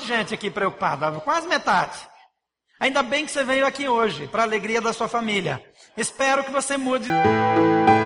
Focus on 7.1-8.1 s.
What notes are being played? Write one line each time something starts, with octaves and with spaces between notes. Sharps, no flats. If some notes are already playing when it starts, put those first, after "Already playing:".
Already playing: E3 G5
A2
E3
A2 G5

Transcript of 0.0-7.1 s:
de gente aqui preocupada, quase metade. Ainda bem que você veio aqui hoje, para a alegria da sua família. Espero que você mude